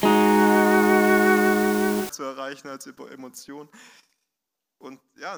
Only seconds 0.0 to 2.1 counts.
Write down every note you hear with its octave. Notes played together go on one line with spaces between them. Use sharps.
G#3 D#4 F#4